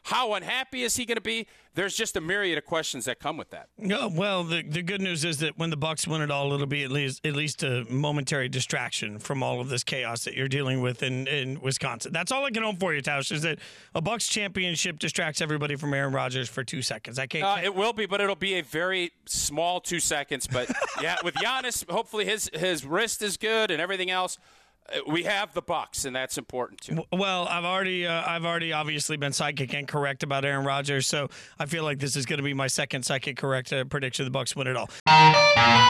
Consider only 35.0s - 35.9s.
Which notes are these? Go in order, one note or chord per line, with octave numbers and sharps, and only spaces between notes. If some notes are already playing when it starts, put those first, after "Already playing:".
D#3
D5
A#2
B4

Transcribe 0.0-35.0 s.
How unhappy is he going to be? There's just a myriad of questions that come with that. No, well, the, the good news is that when the Bucks win it all, it'll be at least at least a momentary distraction from all of this chaos that you're dealing with in, in Wisconsin. That's all I can hope for you, Tausch, is that a Bucks championship distracts everybody from Aaron Rodgers for two seconds. I can't. Uh, it will be, but it'll be a very small two seconds. But yeah, with Giannis, hopefully his his wrist is good and everything else we have the Bucks, and that's important too. Well, I've already, uh, I've already obviously been psychic and correct about Aaron Rodgers, so I feel like this is going to be my second psychic correct uh, prediction. The Bucks win it all.